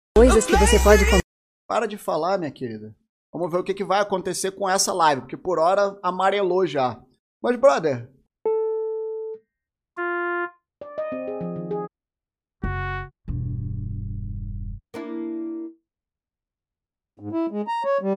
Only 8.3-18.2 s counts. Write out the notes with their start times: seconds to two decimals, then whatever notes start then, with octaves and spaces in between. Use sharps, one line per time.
8.46 A4
9.97 F4
10.81 D5
10.98 D#5
11.12 C4
11.28 G#4
11.41 F3
11.56 D#3
11.71 G#4
12.64 F#1 F#4
13.28 E1 G2
14.94 A#3 D4 E4
17.20 G#2
17.32 E4
17.51 G#3
17.68 A#5
17.85 C#5
18.01 G3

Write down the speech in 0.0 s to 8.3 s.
Coisas que você pode. Para de falar, minha querida. Vamos ver o que, que vai acontecer com essa live, porque por hora amarelou já. Mas, brother,